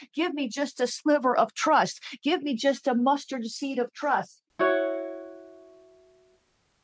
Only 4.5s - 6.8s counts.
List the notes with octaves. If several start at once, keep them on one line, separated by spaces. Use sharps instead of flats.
E4 F#4 C#5